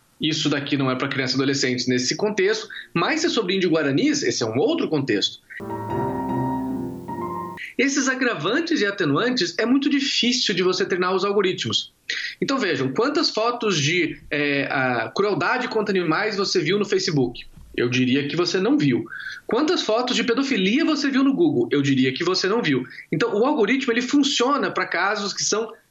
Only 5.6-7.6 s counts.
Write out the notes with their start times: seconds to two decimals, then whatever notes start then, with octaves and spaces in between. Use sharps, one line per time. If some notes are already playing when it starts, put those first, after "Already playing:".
Already playing: A2 G3
5.70 A#5
5.89 D2 C3 G3 A#5
6.09 A#5
6.29 D2 C3 G3 A#5
6.69 G2 F3
7.08 G2 F3 A#5
7.21 C6
7.35 A#5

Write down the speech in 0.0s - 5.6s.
isso daqui não é para crianças e adolescentes nesse contexto, mas se é sobre índio guaranis, esse é um outro contexto.